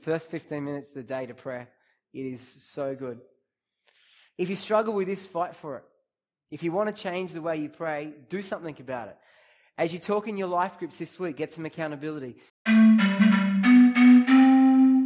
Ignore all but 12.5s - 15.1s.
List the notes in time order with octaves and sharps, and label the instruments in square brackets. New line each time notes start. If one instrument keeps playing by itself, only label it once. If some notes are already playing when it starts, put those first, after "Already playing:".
[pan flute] A3
G3
A3
G3
B3
B3
C4